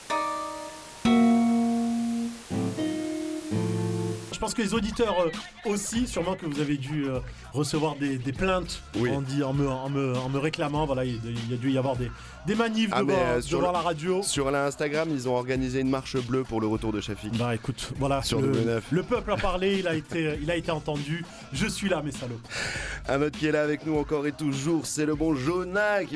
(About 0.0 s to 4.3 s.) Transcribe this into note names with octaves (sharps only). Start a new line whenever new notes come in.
D#4 D5
A#3 F#4 E5
A2 C3 F#3
D#4 F4 D#5
A2 F3